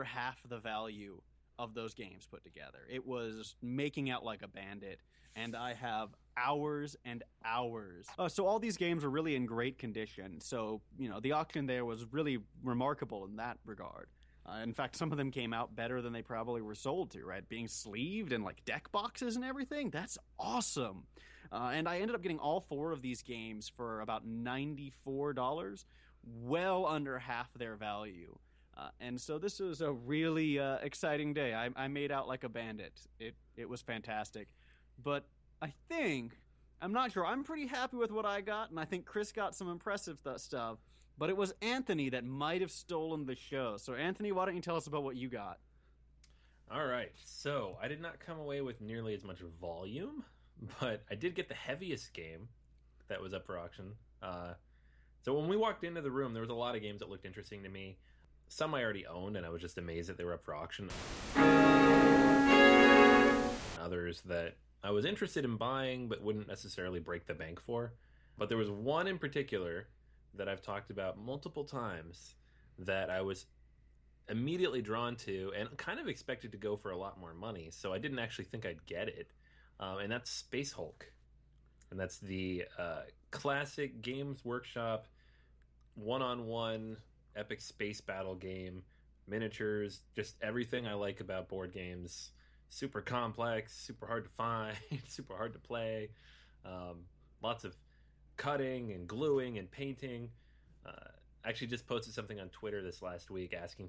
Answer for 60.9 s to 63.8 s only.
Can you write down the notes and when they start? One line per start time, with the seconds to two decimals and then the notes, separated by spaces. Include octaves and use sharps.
61.37 G#2 C3 D#3 A3 C#4
62.46 A#3 B3 F#4 G#4 C#5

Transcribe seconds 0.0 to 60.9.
half the value of those games put together. It was making out like a bandit and i have hours and hours. Uh, so all these games are really in great condition. So you know the auction there was really remarkable in that regard uh, in fact, some of them came out better than they probably were sold to, right? Being sleeved and like deck boxes and everything. That's awesome. Uh, and I ended up getting all four of these games for about $94, well under half their value. Uh, and so this was a really uh, exciting day. I, I made out like a bandit. It, it was fantastic. But I think, I'm not sure, I'm pretty happy with what I got, and I think Chris got some impressive th- stuff. But it was Anthony that might have stolen the show. So, Anthony, why don't you tell us about what you got? All right. So I did not come away with nearly as much volume, but I did get the heaviest game that was up for auction. Uh, so when we walked into the room, there was a lot of games that looked interesting to me. Some I already owned, and I was just amazed that they were up for auction.